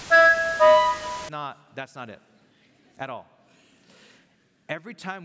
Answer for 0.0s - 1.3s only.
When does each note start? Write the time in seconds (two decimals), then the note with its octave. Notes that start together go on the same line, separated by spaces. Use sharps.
0.11 E5 G#6
0.60 D#5 B5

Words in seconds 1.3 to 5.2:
not, that's not it at all. Every time